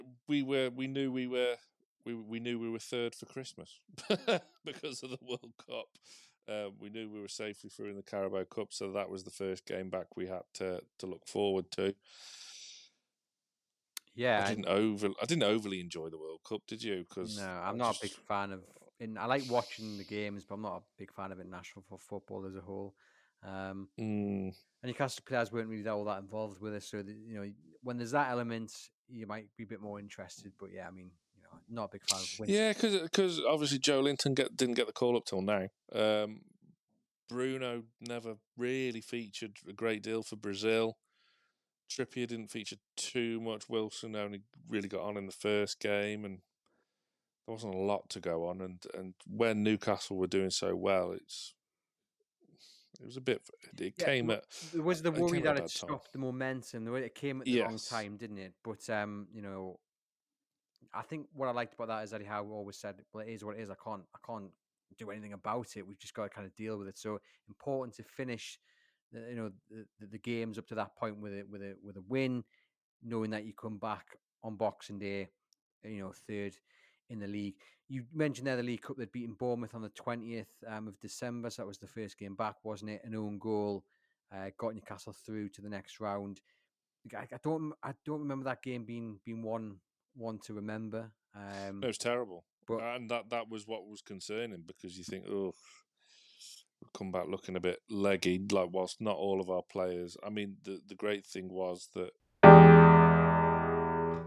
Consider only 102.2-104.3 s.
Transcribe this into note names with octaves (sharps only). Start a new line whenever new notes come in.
E2 G#3 G4 D5 G5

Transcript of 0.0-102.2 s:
we were we knew we were we we knew we were third for Christmas because of the World Cup. Um, we knew we were safely through in the Carabao Cup, so that was the first game back we had to to look forward to. Yeah, I didn't over I didn't overly enjoy the World Cup, did you? Because no, I'm not just... a big fan of. In, I like watching the games, but I'm not a big fan of international for football as a whole. Um, mm. And Newcastle players weren't really all that involved with it, so you know when there's that element, you might be a bit more interested. But yeah, I mean, you know, not a big fan of. Winter. Yeah, because obviously Joelinton get, didn't get the call up till now. Um, Bruno never really featured a great deal for Brazil. Trippier didn't feature too much. Wilson only really got on in the first game, and there wasn't a lot to go on. And and when Newcastle were doing so well, it's it was a bit. It yeah, came at. It was the worry that it stopped the momentum. The way it came at the yes. wrong time, didn't it? But um, you know, I think what I liked about that is Eddie Howe always said, "Well, it is what it is. I can't, I can't do anything about it. We've just got to kind of deal with it." So important to finish, you know, the, the games up to that point with it, with a with a win, knowing that you come back on Boxing Day, you know, third in the league. You mentioned there the League Cup they'd beaten Bournemouth on the 20th um, of December, so that was the first game back, wasn't it? An own goal uh, got Newcastle through to the next round. I, I, don't, I don't remember that game being being one one to remember. Um, it was terrible, but and that that was what was concerning because you think, oh, come back looking a bit leggy. Like whilst not all of our players, I mean, the the great thing was that